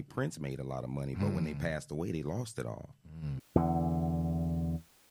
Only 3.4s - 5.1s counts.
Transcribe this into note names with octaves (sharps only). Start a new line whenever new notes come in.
E2 D3